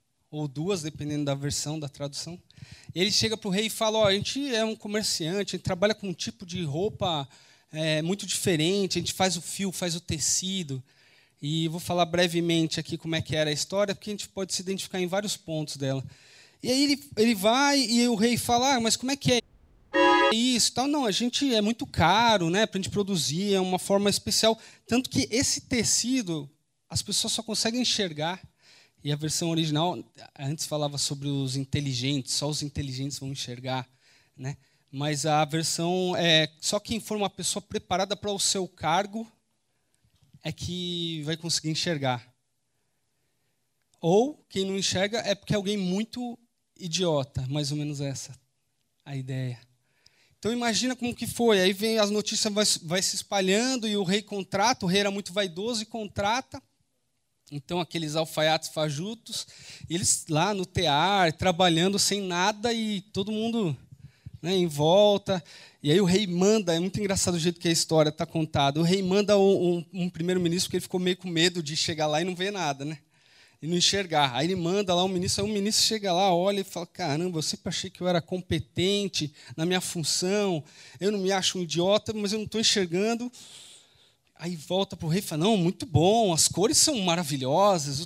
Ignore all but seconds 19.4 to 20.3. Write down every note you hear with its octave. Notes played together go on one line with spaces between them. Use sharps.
D#4 F4 G#4 C#5 B5 A#6